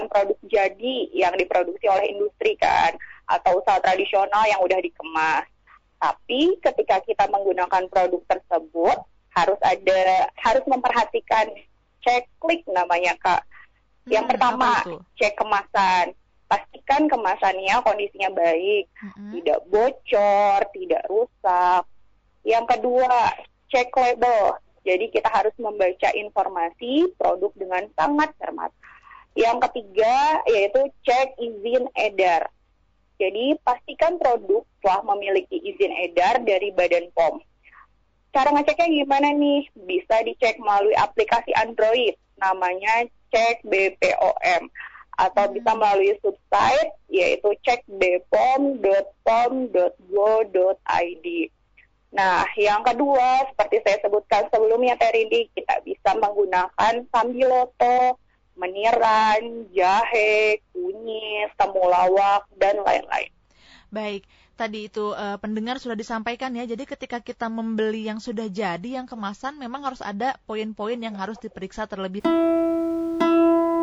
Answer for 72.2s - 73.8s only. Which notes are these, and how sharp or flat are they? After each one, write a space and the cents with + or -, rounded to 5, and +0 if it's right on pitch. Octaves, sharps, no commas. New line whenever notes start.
E4 +10
E4 +20